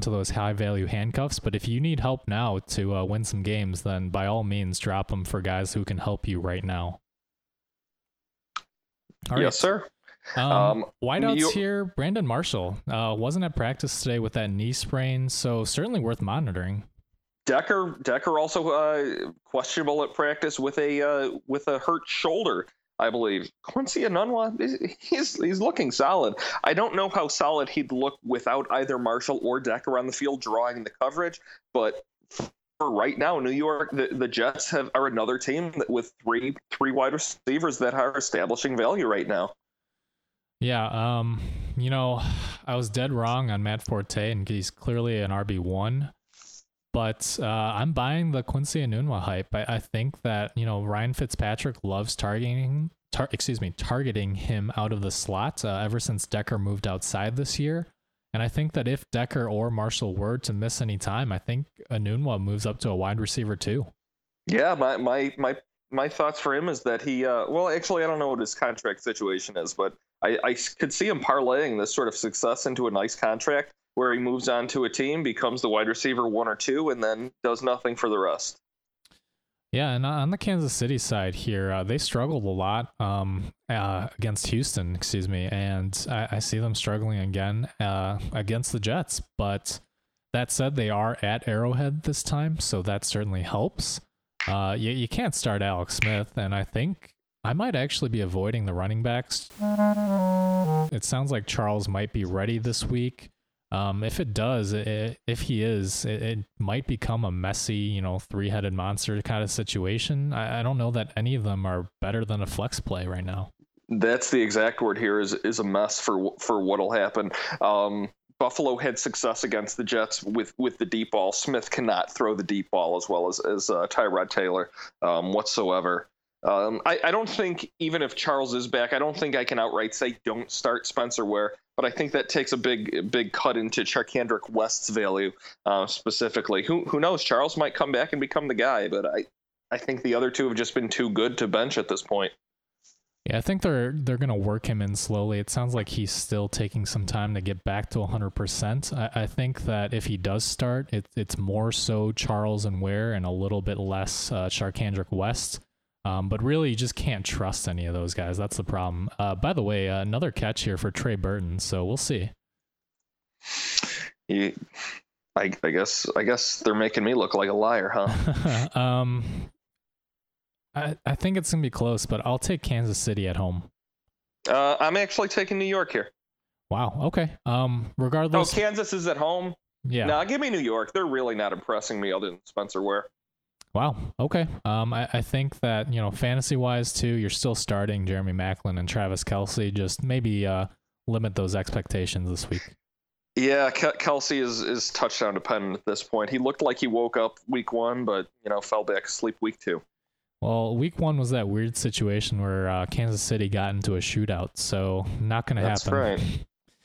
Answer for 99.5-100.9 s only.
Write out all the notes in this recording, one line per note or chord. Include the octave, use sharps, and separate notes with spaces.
G#3
G#3
G#3
G3
F#3
D#3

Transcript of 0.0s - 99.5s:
to those high value handcuffs, but if you need help now to uh, win some games, then by all means drop them for guys who can help you right now. All yes, sir. Um, um, wideouts you, here, Brandon Marshall uh, wasn't at practice today with that knee sprain, so certainly worth monitoring. Decker Decker also uh, questionable at practice with a uh, with a hurt shoulder, I believe. Quincy Enunwa, he's he's looking solid. I don't know how solid he'd look without either Marshall or Decker on the field drawing the coverage, but for right now, New York, the, the Jets have are another team with three three wide receivers that are establishing value right now. Yeah, um, you know, I was dead wrong on Matt Forte, and he's clearly an RB one. But uh, I'm buying the Quincy Enunwa hype. I, I, think that you know Ryan Fitzpatrick loves targeting, tar- excuse me, targeting him out of the slot uh, ever since Decker moved outside this year. And I think that if Decker or Marshall were to miss any time, I think Enunwa moves up to a wide receiver too. Yeah, my my my my thoughts for him is that he uh, well actually I don't know what his contract situation is, but I, I could see him parlaying this sort of success into a nice contract where he moves on to a team, becomes the wide receiver one or two, and then does nothing for the rest. Yeah, and on the Kansas City side here, uh, they struggled a lot um, uh, against Houston, excuse me, and I, I see them struggling again uh, against the Jets. But that said, they are at Arrowhead this time, so that certainly helps. Uh, you, you can't start Alex Smith, and I think I might actually be avoiding the running backs.